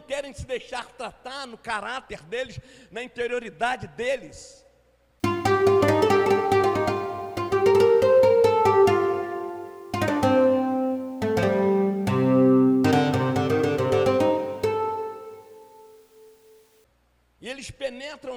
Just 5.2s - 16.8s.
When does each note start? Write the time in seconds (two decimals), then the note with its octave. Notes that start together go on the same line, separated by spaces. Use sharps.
5.24 F4
5.45 G4
5.67 F4
5.82 D4
5.88 D#4
6.02 A4
6.10 G4
6.26 A4
6.30 G4
6.52 G4
6.64 F4
6.75 D#4
6.87 F4
7.37 F4
7.52 G4
7.66 A#4
7.75 A4
7.80 A#4
8.02 C5
8.23 A#4
8.44 A4
8.65 G4
8.87 F4
9.94 F4
10.01 D#4
10.08 D4
10.23 C4
11.22 A3
11.37 F3
11.43 G3
12.07 C3
12.84 D#3
12.93 D3
13.14 C3
13.36 D3
13.50 D#3
13.63 D3
13.78 C3
13.92 D3
14.06 C4
14.20 D#4
14.63 A4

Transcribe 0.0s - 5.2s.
querem se deixar tratar no caráter deles, na interioridade deles.